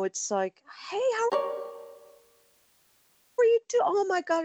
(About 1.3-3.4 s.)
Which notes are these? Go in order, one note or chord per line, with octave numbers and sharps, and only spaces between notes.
A#4 C#5 D5